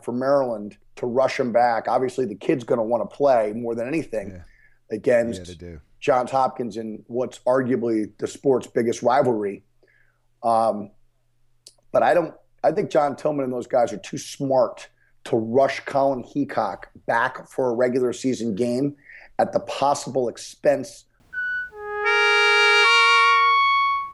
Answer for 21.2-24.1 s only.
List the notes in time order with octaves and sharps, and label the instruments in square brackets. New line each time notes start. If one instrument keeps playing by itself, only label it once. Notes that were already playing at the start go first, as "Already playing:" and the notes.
[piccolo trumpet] F#6
G#4
[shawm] A#4
[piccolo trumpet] C#6